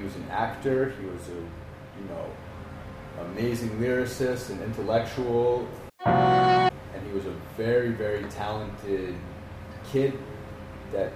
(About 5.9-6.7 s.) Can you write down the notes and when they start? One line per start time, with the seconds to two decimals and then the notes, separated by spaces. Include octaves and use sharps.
6.05 C2 A#2 F3 F#4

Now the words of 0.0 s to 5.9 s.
was an actor, he was a, you know, amazing lyricist and intellectual,